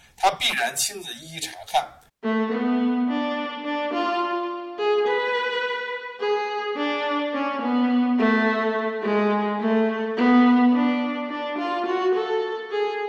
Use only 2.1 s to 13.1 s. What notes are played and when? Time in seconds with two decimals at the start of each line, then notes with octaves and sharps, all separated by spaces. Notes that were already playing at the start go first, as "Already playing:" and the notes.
2.24 A3
2.52 B3
3.09 D4
3.65 D4
3.94 F4
4.78 G#4
5.07 B4
6.20 G#4
6.76 D4
7.34 C#4
7.62 B3
8.18 A3
9.02 G#3
9.60 A3
10.17 B3
10.73 D4
11.30 D4
11.58 F4
11.86 F#4
12.15 A4
12.71 G#4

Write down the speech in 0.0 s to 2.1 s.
他必然亲自一一查看，